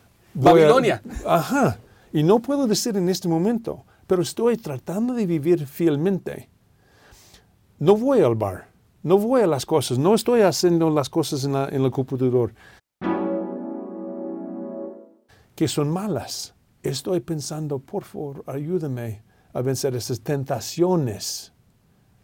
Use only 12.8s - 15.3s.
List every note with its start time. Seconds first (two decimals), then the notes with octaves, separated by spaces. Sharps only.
13.01 F#3 G3 A3 B3 C#4 E4